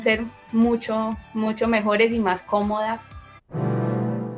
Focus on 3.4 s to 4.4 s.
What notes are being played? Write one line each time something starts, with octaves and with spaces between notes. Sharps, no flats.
B2 D3 E3 F3 G3 A3